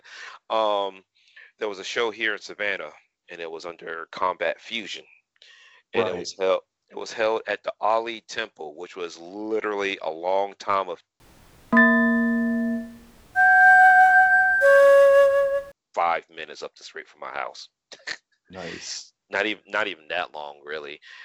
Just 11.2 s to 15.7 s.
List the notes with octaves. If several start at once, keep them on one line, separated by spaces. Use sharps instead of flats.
A#3 A6
F#5 G6
C#5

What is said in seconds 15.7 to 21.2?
five minutes up the street from my house. nice. Not even not even that long, really.